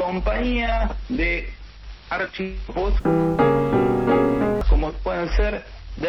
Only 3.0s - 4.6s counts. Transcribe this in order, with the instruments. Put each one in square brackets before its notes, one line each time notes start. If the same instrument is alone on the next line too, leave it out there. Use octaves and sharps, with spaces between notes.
[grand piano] E3 [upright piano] G3
[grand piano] C#3 [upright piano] A#3 C#4 G#4
[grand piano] B2 [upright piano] G3
[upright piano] A#3 C#4 G#4
G#3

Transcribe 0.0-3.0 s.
compañía de archivos